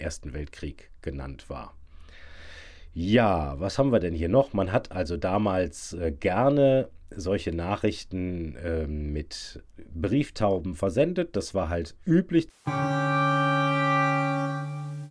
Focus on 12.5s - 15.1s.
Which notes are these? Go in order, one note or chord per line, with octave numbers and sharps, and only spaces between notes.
D3 C#4 G4 G5 D6